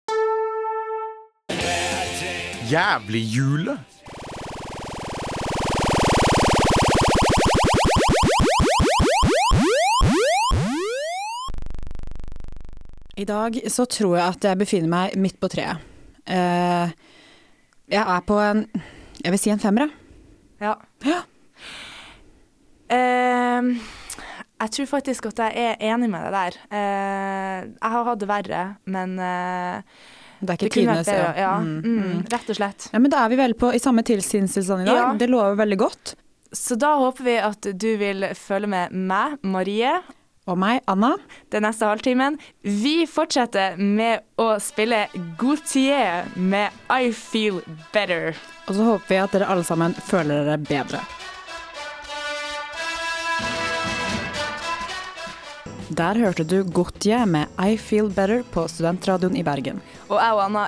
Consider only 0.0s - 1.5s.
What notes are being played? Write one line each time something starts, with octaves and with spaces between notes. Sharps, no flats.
A4